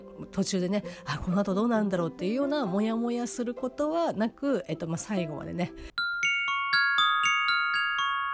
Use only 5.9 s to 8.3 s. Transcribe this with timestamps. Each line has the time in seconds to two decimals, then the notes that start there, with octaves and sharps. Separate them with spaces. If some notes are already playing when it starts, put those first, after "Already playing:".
5.98 F6
6.23 C#7 F7
6.48 C#6
6.73 F6 G#6
6.98 D#6
7.23 C#7 F7
7.48 F6
7.74 G#6 F7
7.99 C#6